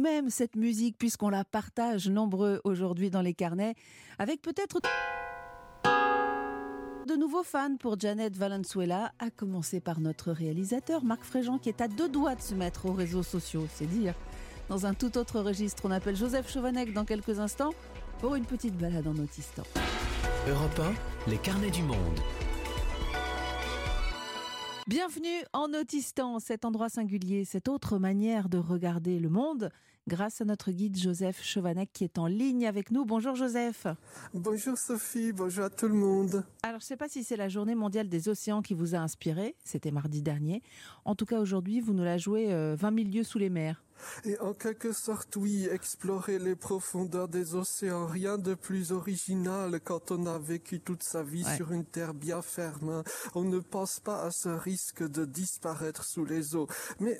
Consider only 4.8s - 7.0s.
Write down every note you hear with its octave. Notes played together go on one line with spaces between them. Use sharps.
B4 C5 F5 G5 G#5 B5
B3 C#4 G4 G#4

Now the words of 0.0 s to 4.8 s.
même, cette musique, puisqu'on la partage nombreux aujourd'hui dans les carnets, avec peut-être